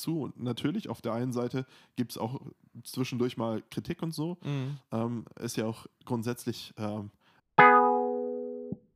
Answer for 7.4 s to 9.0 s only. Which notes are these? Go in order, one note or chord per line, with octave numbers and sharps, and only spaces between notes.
B3 G#4 G#5